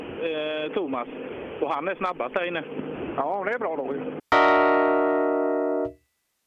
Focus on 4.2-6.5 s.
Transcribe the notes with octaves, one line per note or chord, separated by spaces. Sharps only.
D4 F#4 A#4 D#5 E5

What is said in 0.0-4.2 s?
eh, Thomas. Och han är snabbast här inne. Ja, det är bra då.